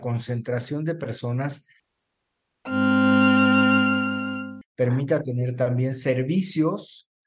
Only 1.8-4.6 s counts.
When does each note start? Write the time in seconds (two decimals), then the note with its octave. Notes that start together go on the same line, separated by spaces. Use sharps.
2.69 G#2 C4 F6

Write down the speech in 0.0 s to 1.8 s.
concentración de personas